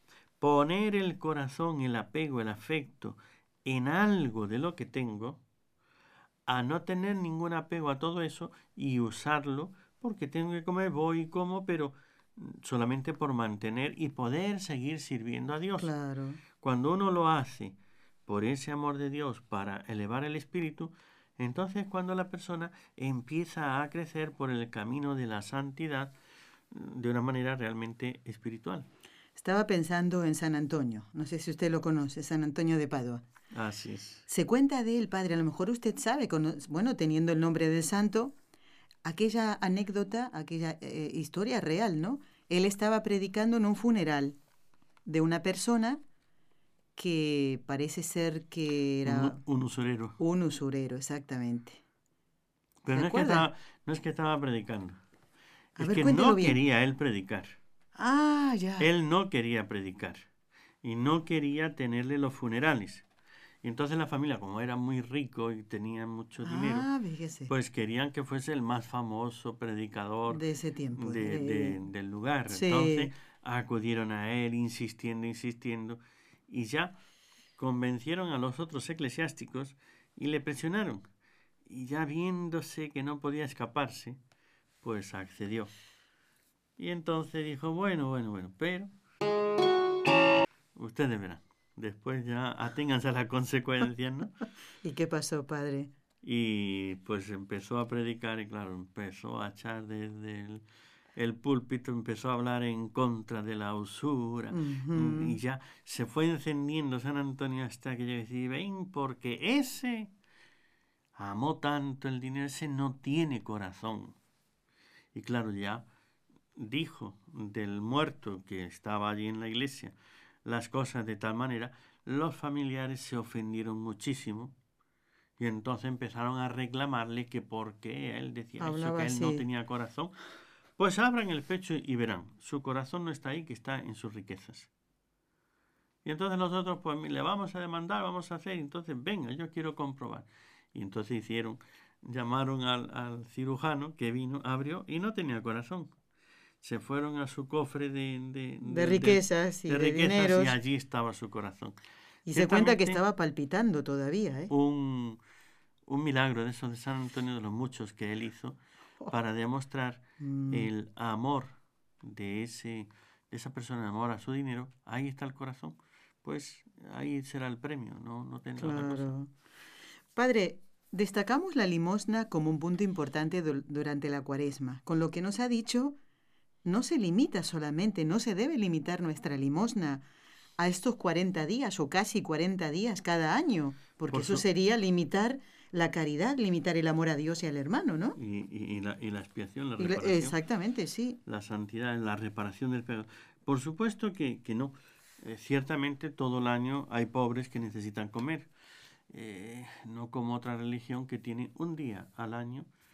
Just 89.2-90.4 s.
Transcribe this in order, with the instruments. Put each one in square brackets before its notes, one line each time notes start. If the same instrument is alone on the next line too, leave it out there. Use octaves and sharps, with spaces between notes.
[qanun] G#3
F#4 C#6
[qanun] E3 C#4 D6 [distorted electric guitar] A5 A#5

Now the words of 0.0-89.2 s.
poner el corazón, el apego, el afecto en algo de lo que tengo, a no tener ningún apego a todo eso y usarlo porque tengo que comer, voy y como, pero solamente por mantener y poder seguir sirviendo a Dios. Claro. Cuando uno lo hace por ese amor de Dios para elevar el espíritu, entonces cuando la persona empieza a crecer por el camino de la santidad de una manera realmente espiritual. Estaba pensando en San Antonio, no sé si usted lo conoce, San Antonio de Padua. Así es. Se cuenta de él, padre, a lo mejor usted sabe, bueno, teniendo el nombre del santo, aquella anécdota, aquella eh, historia real, ¿no? Él estaba predicando en un funeral de una persona que parece ser que era... Un, usurero. Un usurero, exactamente. Pero no es, que estaba, no es, que estaba, predicando. es que no quería él predicar. Ah, ya. Él no quería predicar. Y no quería tenerle los funerales. Y entonces la familia, como era muy rico y tenía mucho dinero, ah, pues querían que fuese el más famoso predicador de ese tiempo del lugar. Entonces acudieron a él insistiendo, insistiendo y ya convencieron a los otros eclesiásticos y le presionaron. Y ya viéndose que no podía escaparse, pues accedió. Y entonces dijo, bueno, bueno, bueno, pero